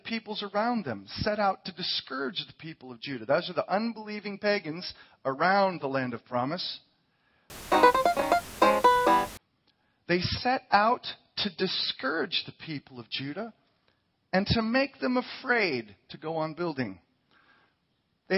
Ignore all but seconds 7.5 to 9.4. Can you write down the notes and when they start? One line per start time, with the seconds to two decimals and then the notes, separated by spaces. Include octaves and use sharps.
7.72 D#3 G#3 C4 D#4 F#4
7.83 B4
7.94 C5
8.05 F5
8.17 D#3 G#3 C#4
8.32 F5
8.62 F3 G#3 C#4 C5
8.84 B4
9.06 E3 G3 B3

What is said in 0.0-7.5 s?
peoples around them set out to discourage the people of Judah. Those are the unbelieving pagans around the land of promise.